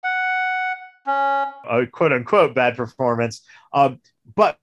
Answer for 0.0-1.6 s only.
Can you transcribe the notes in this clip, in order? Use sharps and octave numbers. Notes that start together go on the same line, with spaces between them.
F#5
C#4